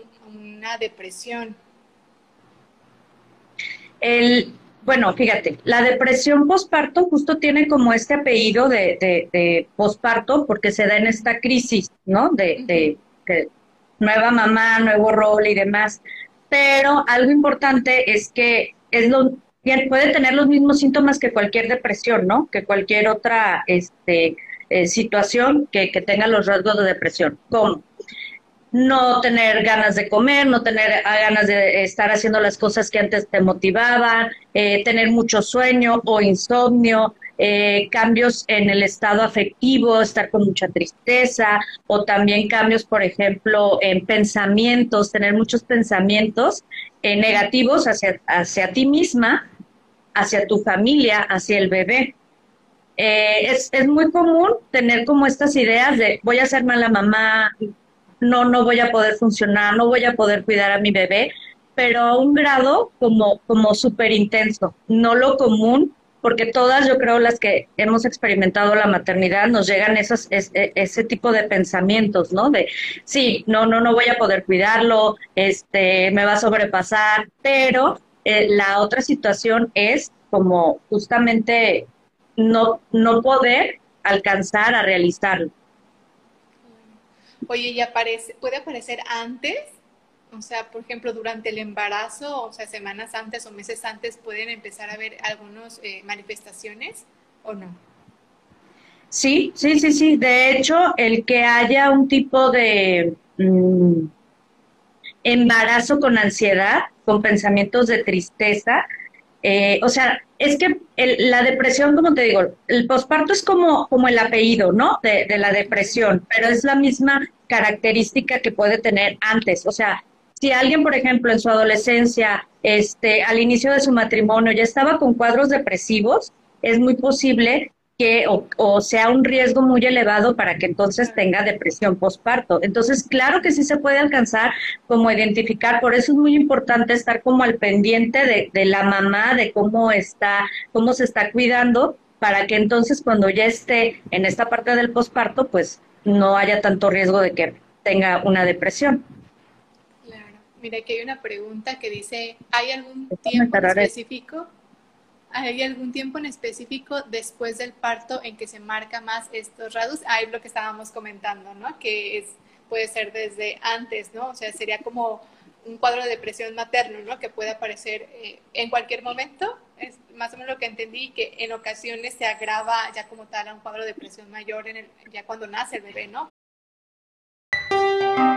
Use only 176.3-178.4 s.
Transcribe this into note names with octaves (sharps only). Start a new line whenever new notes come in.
B6
G4
G5
C4 D#4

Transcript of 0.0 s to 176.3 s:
una depresión? El, bueno, fíjate, la depresión posparto justo tiene como este apellido de, de, posparto porque se da en esta crisis, ¿no? De, de, nueva mamá, nuevo rol y demás. Pero algo importante es que es lo, puede tener los mismos síntomas que cualquier depresión, ¿no? Que cualquier otra este, eh, situación que, que tenga los rasgos de depresión. ¿Cómo? No tener ganas de comer, no tener ah, ganas de estar haciendo las cosas que antes te motivaban, eh, tener mucho sueño o insomnio, eh, cambios en el estado afectivo, estar con mucha tristeza o también cambios, por ejemplo, en pensamientos, tener muchos pensamientos eh, negativos hacia, hacia ti misma, hacia tu familia, hacia el bebé. es, es muy común tener como estas ideas de voy a ser mala mamá, no, no voy a poder funcionar, no voy a poder cuidar a mi bebé, pero a un grado como, como súper intenso, no lo común, porque todas, yo creo, las que hemos experimentado la maternidad, nos llegan esas, e, ese tipo de pensamientos, ¿no? De, sí, no, no, no voy a poder cuidarlo, este, me va a sobrepasar, pero eh, la otra situación es como justamente no, no poder alcanzar a realizarlo. Oye, ¿y aparece, puede aparecer antes? O sea, por ejemplo, durante el embarazo, o sea, semanas antes o meses antes, ¿pueden empezar a ver algunas eh, manifestaciones o no? Sí, sí, sí, sí. De hecho, el que haya un tipo de mm, embarazo con ansiedad, con pensamientos de tristeza, eh, o sea, es que la depresión, como te digo, el posparto es como, como el apellido, ¿no? De, de, la depresión, pero es la misma característica que puede tener antes. O sea, si alguien, por ejemplo, en su adolescencia, este, al inicio de su matrimonio ya estaba con cuadros depresivos, es muy posible que o, sea un riesgo muy elevado para que entonces tenga depresión postparto. Entonces, claro que sí se puede alcanzar como identificar, por eso es muy importante estar como al pendiente de, de la mamá, de cómo está, cómo se está cuidando, para que entonces cuando ya esté en esta parte del postparto, pues no haya tanto riesgo de que tenga una depresión. Claro. Mira, aquí hay una pregunta que dice, ¿hay algún tiempo específico ¿Hay algún tiempo en específico después del parto en que se marca más estos rasgos? Ahí lo que estábamos comentando, ¿no? Que es, puede ser desde antes, ¿no? O sea, sería como un cuadro de depresión materno, ¿no? Que puede aparecer eh, en cualquier momento. Es más o menos lo que entendí, que en ocasiones se agrava ya como tal a un cuadro de depresión mayor en el, ya cuando nace el bebé, ¿no?